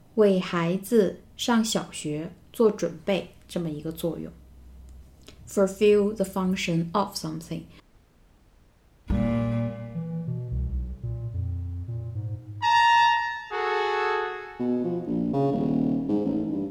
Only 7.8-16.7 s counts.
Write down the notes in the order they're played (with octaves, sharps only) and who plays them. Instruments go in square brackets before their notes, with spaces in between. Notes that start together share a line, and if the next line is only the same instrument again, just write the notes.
[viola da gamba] A#2 [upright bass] G3
[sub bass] E3
B2
C2
B1
A#2
F2
A#2
G#2
[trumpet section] A5 A#5
F#4 G#4 A4
[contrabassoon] B2
F3
A#1
C#3
D#1
G#2
A1
G2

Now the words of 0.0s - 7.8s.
为孩子上小学做准备。这么一个作用，fulfill the function of something，